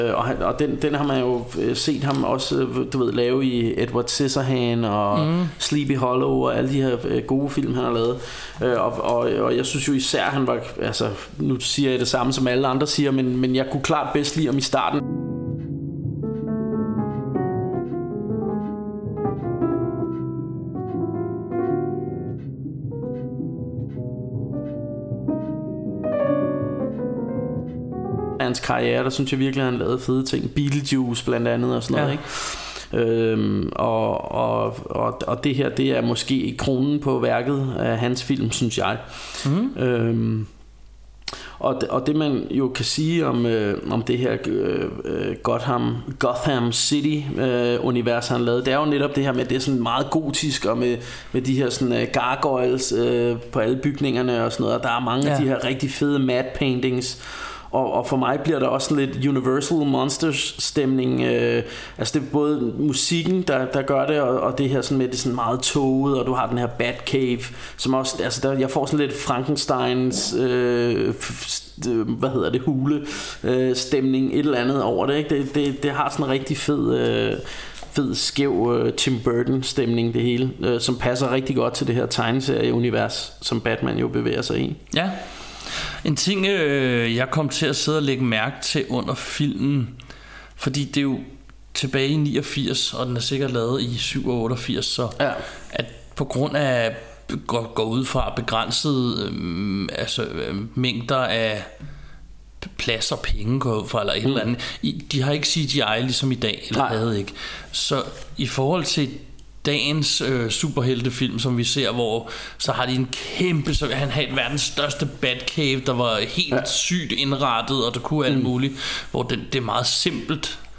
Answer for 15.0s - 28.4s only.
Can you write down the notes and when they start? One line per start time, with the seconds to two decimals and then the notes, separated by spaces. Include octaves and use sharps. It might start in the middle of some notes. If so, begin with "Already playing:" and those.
Already playing: F#2 C#3 B3 B4
15.08 E3
15.28 F#2
15.47 D2
15.65 C#3
15.84 F3
16.04 D2
16.22 A3 B3 A4
16.41 D#3
16.47 A3 A4
16.59 F#3
16.72 A3 A4
16.78 G#2
16.98 C#2 G#3 G#4
17.17 C3
17.35 F3 F#3 F#4
17.54 C#2
17.73 B3 F4
17.91 D#3 F4
18.10 G3 G#3 G#4
18.29 D#2 A3 A4
18.41 G4
18.48 G#3 B3 G#4
18.67 D#3
18.86 G3
19.05 D#2
19.17 G#4
19.24 C2 G3 G4
19.43 B2 F4
19.61 G3 E4
19.72 E4
19.81 C2 F4
19.99 F#3 E4
20.19 C3
20.38 D#3
20.56 F2
20.75 A2 F#4
20.89 F4
20.94 E3
21.00 E4
21.13 G3 F4
21.32 A2
21.50 B3 F4
21.59 F#4
21.67 D3 F4
21.89 G3
22.07 F2
22.27 C#2
22.45 C3
22.64 D#3
22.83 C#2
22.91 A#4
23.02 G3 B3 B4
23.21 C3
23.40 E3
23.58 E2
23.77 C#2
23.96 B2
24.15 G3
24.34 C#2
24.52 B3 D4 D5
24.72 A#2
24.90 G3
25.10 C2
25.28 A3 D#4 D#5
25.48 D#3
25.67 F#3
25.86 G2
26.04 B3 D#5
26.12 D5
26.20 C#5
26.23 C#3 D4 D5
26.42 F#3
26.61 C#2
26.79 A3 C4 C5
26.98 D#3 B3 B4
27.17 F#3 A#3 A#4
27.28 C5
27.36 D#2 B3 B4
27.55 E2
27.74 B2
27.92 G#3 F#4
28.04 G4
28.11 E2
28.18 G#4